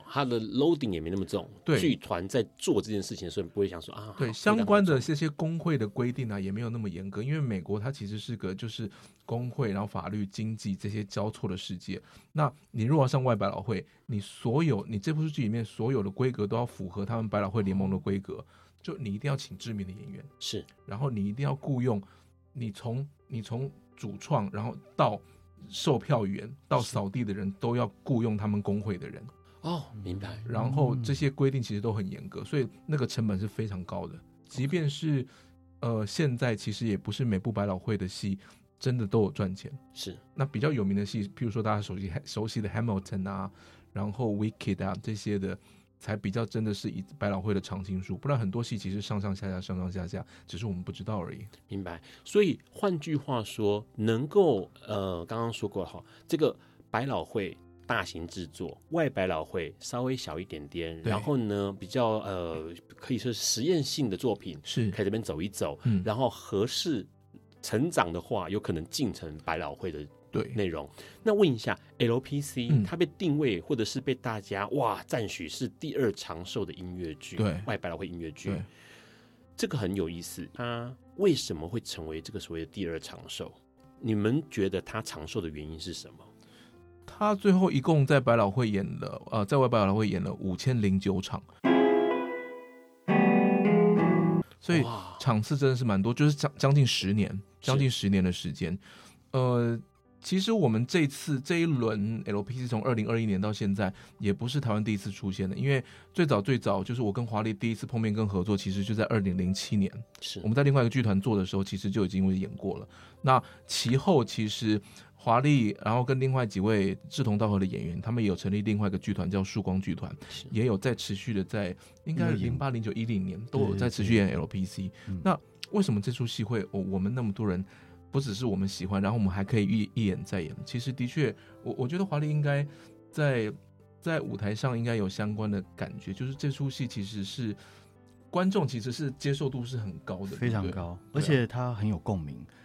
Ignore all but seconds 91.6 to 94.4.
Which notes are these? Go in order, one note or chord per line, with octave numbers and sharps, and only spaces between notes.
C4 E4 F4 G4 G#4
B4
D#3 F#3 G3 A3 B3
F3 G#3
G2 A#2 C#3 E3 F#3